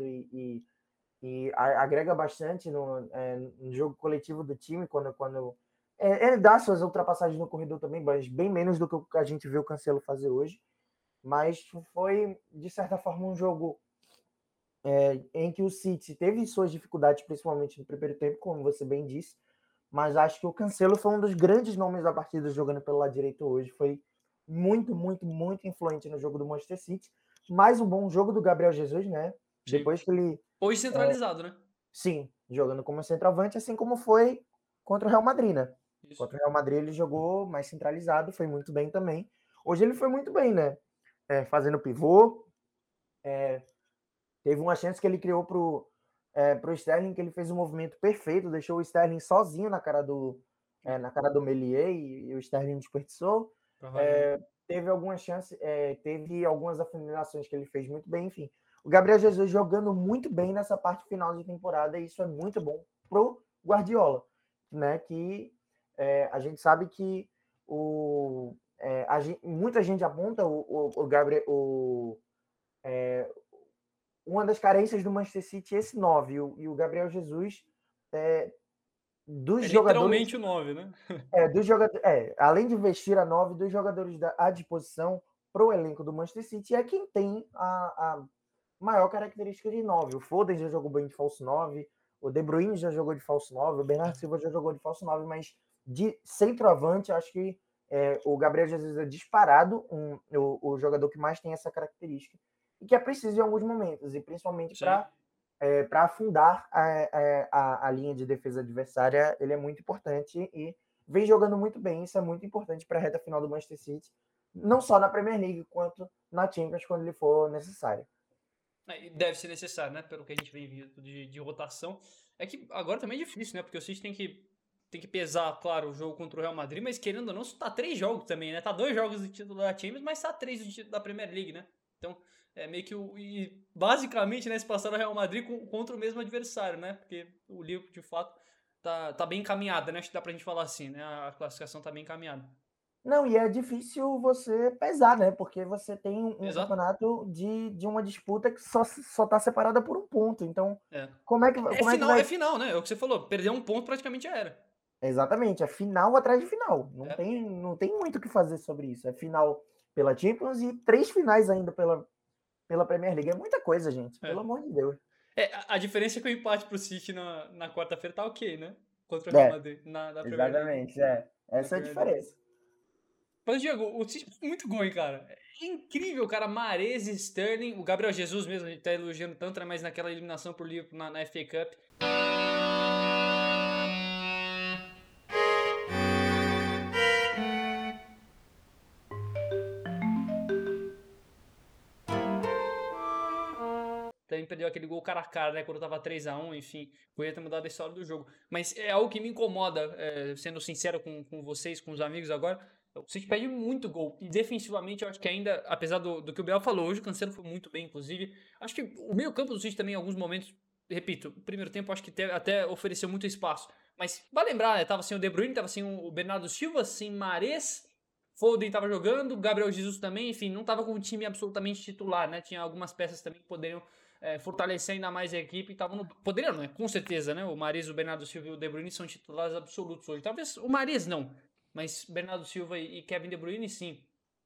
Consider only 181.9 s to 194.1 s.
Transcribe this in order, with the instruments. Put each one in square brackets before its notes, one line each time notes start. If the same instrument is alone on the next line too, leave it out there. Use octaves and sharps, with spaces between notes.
[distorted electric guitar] F#3 [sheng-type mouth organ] B3 D4 B4
[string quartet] G#4 A#4 C#5 D#5 C6
F#2 B3 F#4 G#4 G5 A6
A#4 B4 F5 B5 F6 G6
A3 F#5
[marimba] G#2
D5
G4
F3
A3
C4
D#5
G4
G4
[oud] G3 B3 E4 [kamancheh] A#3
[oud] A4 A#4 [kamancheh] C5
[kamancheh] E4 D6
A#3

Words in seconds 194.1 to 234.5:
também perdeu aquele gol cara a cara, né? Quando tava 3x1, enfim, podia ter mudado a história do jogo. Mas é algo que me incomoda, é, sendo sincero com, com vocês, com os amigos agora. O City perde muito gol. E defensivamente, eu acho que ainda, apesar do, do que o Biel falou hoje, o Cancelo foi muito bem, inclusive. Acho que o meio campo do City também, em alguns momentos, repito, primeiro tempo acho que até ofereceu muito espaço. Mas vai lembrar, né? Tava sem o De Bruyne, tava sem o Bernardo Silva, sem Mares, Foden tava jogando, Gabriel Jesus também, enfim, não tava com um time absolutamente titular, né? Tinha algumas peças também que poderiam é, fortalecer ainda mais a equipe estavam no... Poderiam, né? Com certeza, né? O Mares, o Bernardo Silva e o De Bruyne são titulares absolutos hoje. Talvez o Mares não, mas Bernardo Silva e Kevin De Bruyne sim.